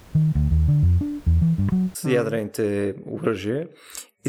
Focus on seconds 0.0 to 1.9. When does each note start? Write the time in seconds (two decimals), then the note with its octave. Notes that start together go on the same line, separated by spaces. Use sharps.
0.15 D#3
0.35 D2
0.51 D#2
0.68 D3
0.83 F2
1.01 D4
1.26 E2
1.41 E3
1.58 G2
1.72 F#3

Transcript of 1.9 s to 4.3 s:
mm. ядрените оръжия и